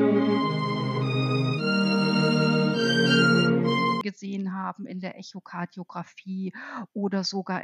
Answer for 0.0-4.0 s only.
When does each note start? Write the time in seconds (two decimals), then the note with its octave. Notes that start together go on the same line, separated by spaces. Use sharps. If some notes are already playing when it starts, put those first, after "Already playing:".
Already playing: A#2 G#3 C#4
0.17 C6
0.46 C3 D#3 G#3
1.04 D#6
1.61 D#3 G3 A#3 D#4 F6
2.77 C#3 F3 A#3 G6
3.07 F6
3.65 C6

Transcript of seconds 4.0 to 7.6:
gesehen haben in der Echokardiographie oder sogar